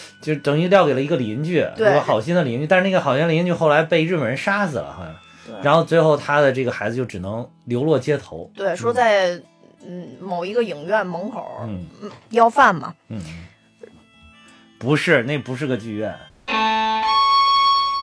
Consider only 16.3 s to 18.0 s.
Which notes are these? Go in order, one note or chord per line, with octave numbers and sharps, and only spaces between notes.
A3
C#6